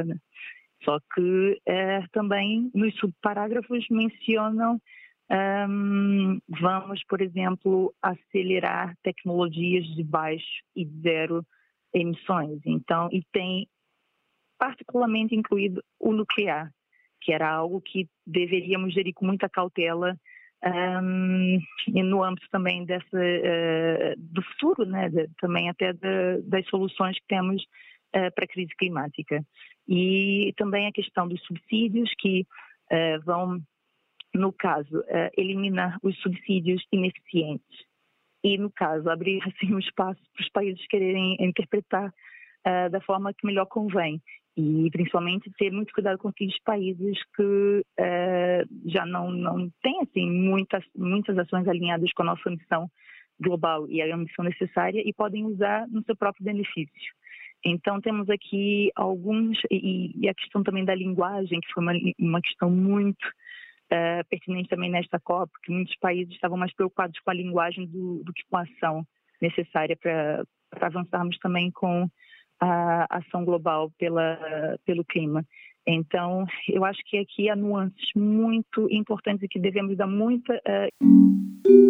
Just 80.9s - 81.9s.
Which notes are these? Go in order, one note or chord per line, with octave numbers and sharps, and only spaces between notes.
G3 A#3 C#4
B3 F#4 G4